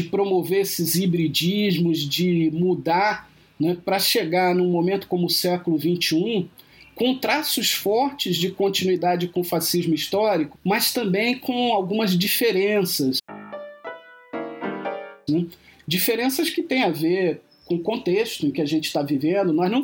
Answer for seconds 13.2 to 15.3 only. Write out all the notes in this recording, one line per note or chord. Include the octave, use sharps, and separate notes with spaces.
G#1
D5
B4 E5
D#3 A#3 C#4 E4
D#3 G3 A3 B3 F4 A#4
G#4 A#4 C#5 D5 E5 G5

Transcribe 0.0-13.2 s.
promover esses hibridismos, de mudar né, para chegar num momento como o século XXI com traços fortes de continuidade com o fascismo histórico, mas também com algumas diferenças.